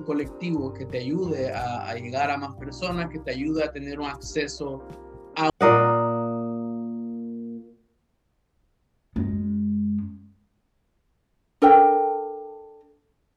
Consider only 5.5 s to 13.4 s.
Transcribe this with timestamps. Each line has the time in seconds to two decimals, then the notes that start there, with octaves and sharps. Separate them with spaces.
5.61 A#2 A#3 D#5 F#5
9.16 F#2 G#3
11.62 D4 A4 A#4 G5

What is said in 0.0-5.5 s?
colectivo que te ayude a, llegar a más personas, que te ayude a tener un acceso a